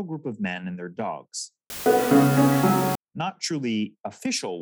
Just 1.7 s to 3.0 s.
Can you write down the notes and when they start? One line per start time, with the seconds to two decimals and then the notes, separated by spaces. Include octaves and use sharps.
1.86 B3
2.11 C#3
2.37 C#4
2.63 F#3